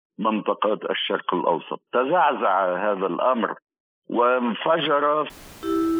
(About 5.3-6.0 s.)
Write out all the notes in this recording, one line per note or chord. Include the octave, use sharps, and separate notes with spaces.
E4 G4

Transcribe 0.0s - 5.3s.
منطقة الشرق الأوسط. تزعزع هذا الأمر وانفجر